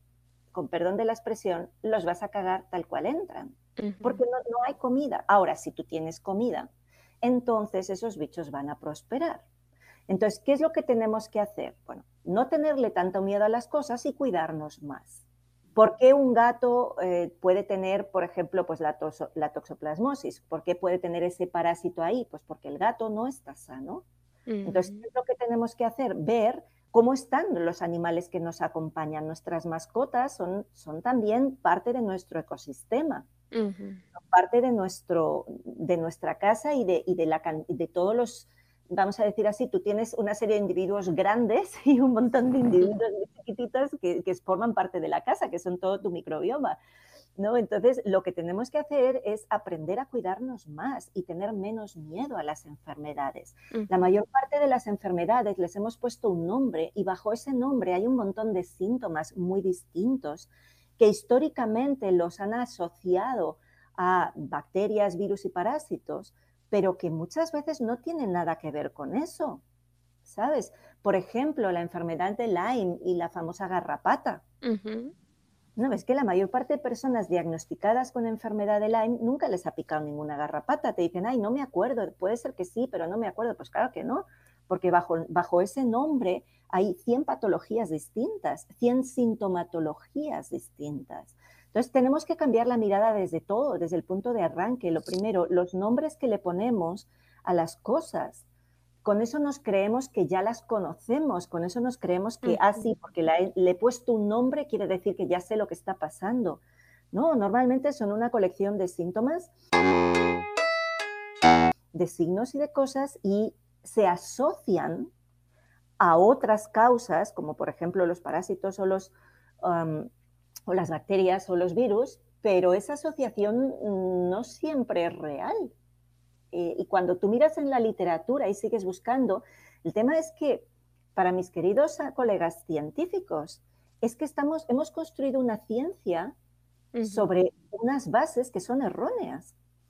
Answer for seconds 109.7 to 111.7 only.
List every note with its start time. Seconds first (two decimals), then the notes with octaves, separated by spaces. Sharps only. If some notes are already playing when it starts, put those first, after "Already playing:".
109.72 F2 G#4
109.82 F#2
109.92 F2
110.15 G#4
110.57 E5
111.00 G#4
111.42 E2 F#4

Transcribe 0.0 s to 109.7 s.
con perdón de la expresión, los vas a cagar tal cual entran, porque no, hay comida. Ahora, si tú tienes comida, entonces esos bichos van a prosperar. Entonces, ¿qué es lo que tenemos que hacer? Bueno, no tenerle tanto miedo a las cosas y cuidarnos más. ¿Por qué un gato eh, puede tener, por ejemplo, pues la, la, toxoplasmosis? ¿Por qué puede tener ese parásito ahí? Pues porque el gato no está sano. Entonces, ¿qué es lo que tenemos que hacer? Ver cómo están los animales que nos acompañan. Nuestras mascotas son, son también parte de nuestro ecosistema, parte de, nuestro, de nuestra casa y de, y de, la, de todos los, vamos a decir así, tú tienes una serie de individuos grandes y un montón de individuos chiquititos que, que forman parte de la casa, que son todo tu microbioma. ¿no? Entonces, lo que tenemos que hacer es aprender a cuidarnos más y tener menos miedo a las enfermedades. La mayor parte de las enfermedades les hemos puesto un nombre y bajo ese nombre hay un montón de síntomas muy distintos que históricamente los han asociado a bacterias, virus y parásitos, pero que muchas veces no tienen nada que ver con eso. ¿Sabes? Por ejemplo, la enfermedad de Lyme y la famosa garrapata. No, es que la mayor parte de personas diagnosticadas con enfermedad de Lyme nunca les ha picado ninguna garrapata. Te dicen, ay, no me acuerdo, puede ser que sí, pero no me acuerdo. Pues claro que no, porque bajo, bajo ese nombre hay 100 patologías distintas, 100 sintomatologías distintas. Entonces tenemos que cambiar la mirada desde todo, desde el punto de arranque. Lo primero, los nombres que le ponemos a las cosas con eso nos creemos que ya las conocemos, con eso nos creemos que, así, ah, porque le he puesto un nombre, quiere decir que ya sé lo que está pasando. No, normalmente son una colección de síntomas,